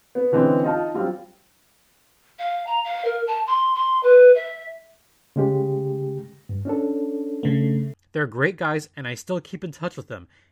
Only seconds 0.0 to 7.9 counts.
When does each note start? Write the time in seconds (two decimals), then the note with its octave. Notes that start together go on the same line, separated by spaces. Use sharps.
0.15 B3
0.32 D3 E3 G#3 C4 C#4
0.64 D#4 F4 A5
0.94 F#3 G3 C4 F4
2.39 F5
2.67 A#5
2.85 F5
3.05 A#4
3.27 A5
3.47 C6
3.75 C6
4.03 B4
4.35 E5
5.36 C#3 G#3 G4
6.49 G2
6.65 C#4 D4 A4
7.43 C#3 A3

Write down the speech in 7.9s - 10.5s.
They're great guys, and I still keep in touch with them.